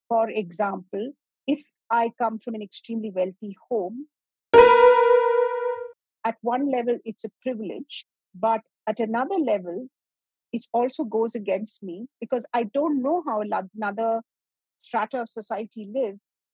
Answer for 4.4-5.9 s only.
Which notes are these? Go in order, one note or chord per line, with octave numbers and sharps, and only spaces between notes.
A#4 B4